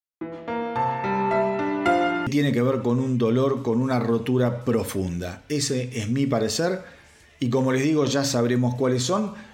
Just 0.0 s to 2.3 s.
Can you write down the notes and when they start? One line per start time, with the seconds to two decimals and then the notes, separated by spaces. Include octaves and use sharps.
0.21 E3
0.48 A#3
0.75 C3 A5
1.04 G3
1.31 G3 E5
1.59 D4
1.85 F3 F5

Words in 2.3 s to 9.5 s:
tiene que ver con un dolor, con una rotura profunda. Ese es mi parecer y como les digo ya sabremos cuáles son